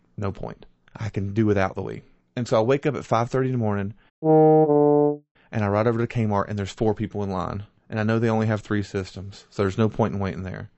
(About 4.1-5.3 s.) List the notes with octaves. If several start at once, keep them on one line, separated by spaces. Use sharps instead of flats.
D#3
D3